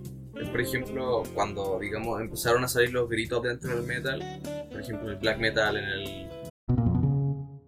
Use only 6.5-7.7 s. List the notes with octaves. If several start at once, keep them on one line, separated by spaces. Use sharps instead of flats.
B2
A#2
F2
B2
C#3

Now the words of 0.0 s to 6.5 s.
Por ejemplo, cuando digamos empezaron a salir los gritos dentro del metal, por ejemplo el black metal, en el